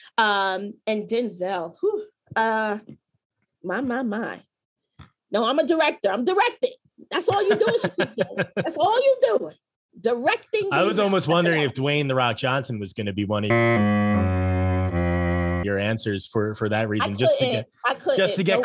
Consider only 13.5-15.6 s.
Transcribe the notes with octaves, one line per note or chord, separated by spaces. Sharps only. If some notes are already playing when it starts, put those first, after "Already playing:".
Already playing: A#2
G#2
F#2
F2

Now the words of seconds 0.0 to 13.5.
Um and Denzel, whew, uh my my my. No, I'm a director. I'm directing. That's all you do. That's all you doing. Directing. I was almost wondering if Dwayne the Rock Johnson was going to be one of